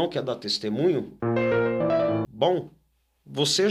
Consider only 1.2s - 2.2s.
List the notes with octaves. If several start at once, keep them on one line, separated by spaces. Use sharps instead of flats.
A#2
C5
A#2 A#4
C5
E3 D5
E5
D5
A2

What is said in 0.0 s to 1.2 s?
não quer dar testemunho,